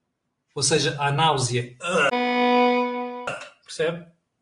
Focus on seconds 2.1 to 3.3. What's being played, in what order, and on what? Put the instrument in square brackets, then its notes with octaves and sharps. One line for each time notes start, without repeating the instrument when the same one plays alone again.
[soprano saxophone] B3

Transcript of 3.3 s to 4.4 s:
Percebe?